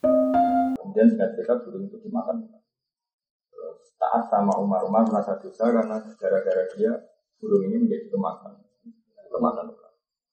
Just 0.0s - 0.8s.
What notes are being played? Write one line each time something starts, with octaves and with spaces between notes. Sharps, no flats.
C4 D#5
F5
C4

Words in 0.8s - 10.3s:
Kemudian singkat cerita burung itu dimakan taat sama Umar Umar merasa dosa karena gara-gara dia burung ini menjadi kemakan kemakan